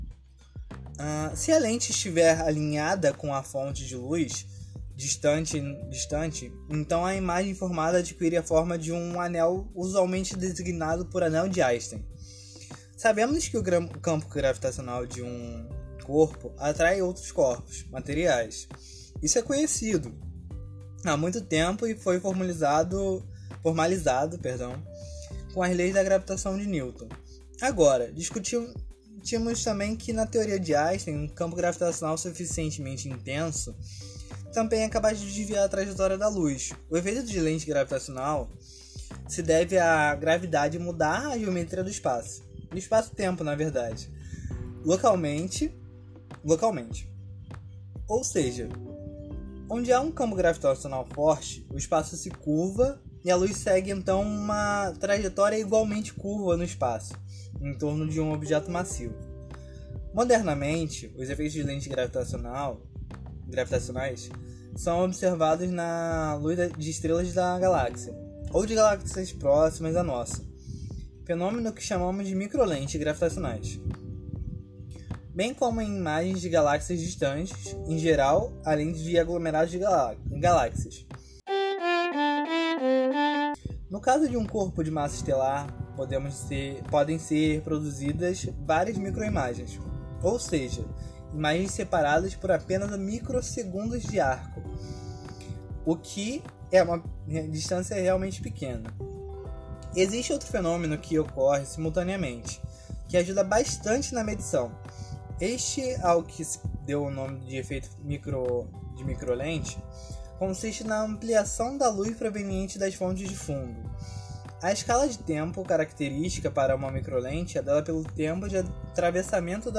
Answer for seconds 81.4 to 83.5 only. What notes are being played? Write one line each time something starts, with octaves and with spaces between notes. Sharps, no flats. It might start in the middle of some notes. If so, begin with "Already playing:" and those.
G4
F4
D4
E4
C4
D4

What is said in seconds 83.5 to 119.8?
No caso de um corpo de massa estelar, podemos ser, podem ser produzidas várias microimagens, ou seja, imagens separadas por apenas microsegundos de arco, o que é uma distância realmente pequena. Existe outro fenômeno que ocorre simultaneamente, que ajuda bastante na medição. Este, ao que se deu o nome de efeito micro, de microlente, consiste na ampliação da luz proveniente das fontes de fundo. A escala de tempo característica para uma microlente é dada pelo tempo de atravessamento do